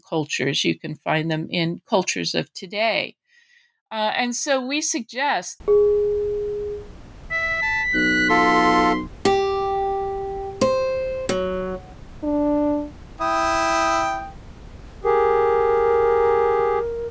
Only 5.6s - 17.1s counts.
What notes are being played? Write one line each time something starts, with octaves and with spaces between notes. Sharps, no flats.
G#4
E5 B6
A5
B1 F#6
F4 A4 C6
G4
C5
F#3
D4
E4 G5 D#6
G4 G#4 A#4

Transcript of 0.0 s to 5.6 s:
cultures. You can find them in cultures of today. Uh, and so we suggest